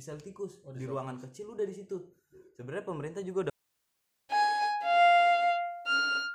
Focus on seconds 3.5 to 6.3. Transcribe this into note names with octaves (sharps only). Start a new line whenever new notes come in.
G#5
F5
F6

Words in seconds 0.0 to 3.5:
seltikus Oh, di di ruangan kecil udah di situ. Sebenarnya pemerintah juga udah